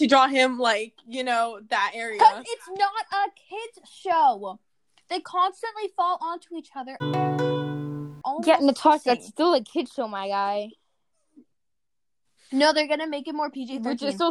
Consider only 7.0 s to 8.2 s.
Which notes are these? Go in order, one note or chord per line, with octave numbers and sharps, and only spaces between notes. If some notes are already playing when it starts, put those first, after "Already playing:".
Already playing: B2 D3 B4
F#4
B4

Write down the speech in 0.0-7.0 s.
to draw him like you know that area. Because it's not a kids show. They constantly fall onto each other.